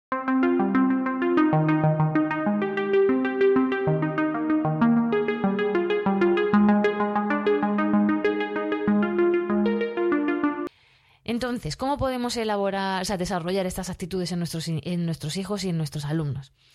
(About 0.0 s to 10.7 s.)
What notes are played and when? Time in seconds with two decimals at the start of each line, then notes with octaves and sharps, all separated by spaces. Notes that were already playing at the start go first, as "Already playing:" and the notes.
0.12 C4
0.28 C4
0.43 F4
0.59 G3
0.75 C4
0.90 C4
1.06 C4
1.22 F4
1.37 D#4
1.53 D#3
1.69 D#4
1.84 D#3
2.00 D#3
2.15 D#4
2.31 D#4
2.46 G#3
2.62 G4
2.77 G4
2.93 G4
3.09 C4
3.25 G4
3.41 G4
3.56 C4
3.72 G4
3.87 D#3
4.02 D#4
4.18 D#4
4.34 A#3
4.50 D#4
4.65 D#3
4.81 A#3
4.97 A#3
5.12 G#4
5.28 G#4
5.44 G3
5.59 G#4
5.75 F4
5.90 G#4
6.06 G3
6.21 F4
6.37 G#4
6.53 G#3
6.69 G#3
6.84 G#4
7.00 G#3
7.16 G#3
7.30 D4
7.47 G#4
7.63 G#3
7.78 D#4
7.93 G#3
8.09 D#4
8.24 G#4
8.40 G#4
8.56 D#4
8.72 G#4
8.88 G#3
9.03 F4
9.18 F4
9.34 F4
9.50 G#3
9.66 A#4
9.81 A#4
9.97 F4
10.12 D4
10.28 F4
10.43 D4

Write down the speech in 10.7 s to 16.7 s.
Entonces, ¿cómo podemos elaborar, o sea, desarrollar estas actitudes en nuestros, en nuestros hijos y en nuestros alumnos?